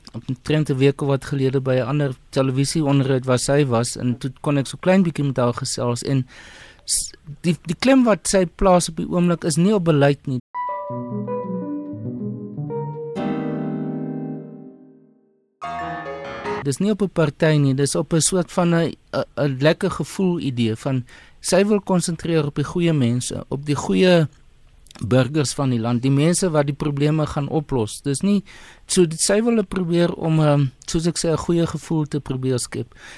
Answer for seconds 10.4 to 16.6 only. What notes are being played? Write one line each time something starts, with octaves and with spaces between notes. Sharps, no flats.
B5
D5
B2
G#3
B4
F#3
D4
A2
B2
G#3
D3
A#4
D#3 G3 A3 B3 C4
E2 F5 C#6 D#6
D#2 E3 A6
G#4 C#5
C2 A#2
G#1 F2 G#3 G#4 A#5 B6